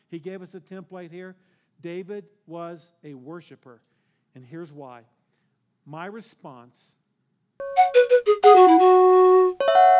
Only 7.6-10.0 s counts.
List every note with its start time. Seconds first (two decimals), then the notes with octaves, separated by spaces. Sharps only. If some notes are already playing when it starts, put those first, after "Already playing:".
Already playing: C#5
7.77 F#5
7.94 B4
8.10 B4
8.26 G#4
8.43 G#4 F#5
8.56 F#4
8.68 E4
8.79 F#4
9.61 C#5
9.68 E5
9.75 F#5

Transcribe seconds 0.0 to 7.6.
He gave us a template here. David was a worshiper. And here's why my response